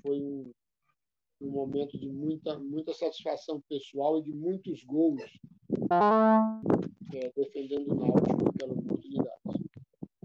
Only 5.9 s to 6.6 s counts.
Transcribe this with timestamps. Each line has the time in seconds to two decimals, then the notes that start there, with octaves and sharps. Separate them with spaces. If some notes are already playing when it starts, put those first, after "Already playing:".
5.91 F3
6.01 G#3
6.11 A3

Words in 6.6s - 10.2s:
é, defendendo o Náutico naquela oportunidade.